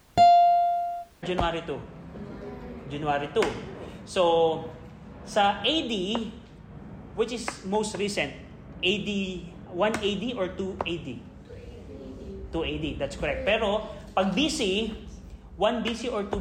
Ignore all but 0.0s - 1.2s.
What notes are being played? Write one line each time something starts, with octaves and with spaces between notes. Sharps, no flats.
F5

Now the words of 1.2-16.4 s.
January 2? January 2. So, sa AD, which is most recent, AD, 1 AD or 2 AD? 2 AD, that's correct. Pero, pag BC, 1 BC or 2